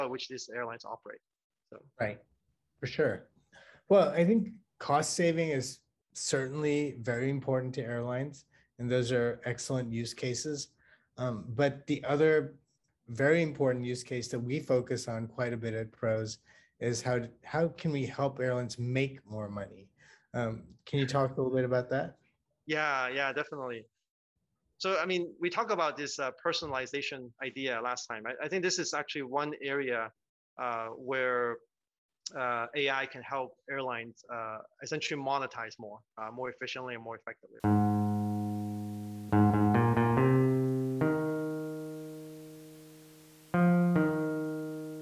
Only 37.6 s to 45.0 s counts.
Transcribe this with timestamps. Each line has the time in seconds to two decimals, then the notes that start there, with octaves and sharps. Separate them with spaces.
37.64 G#2
39.32 G#2
39.54 G#2
39.74 A#2
39.97 A#2
40.17 C3
41.01 D#3
43.54 F3
43.96 D#3